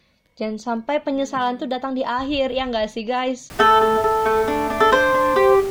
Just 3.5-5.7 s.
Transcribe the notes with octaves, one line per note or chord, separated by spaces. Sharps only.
A3 A4
A4
A4
A3
D4
D4
A4
D4 C5
D4
G4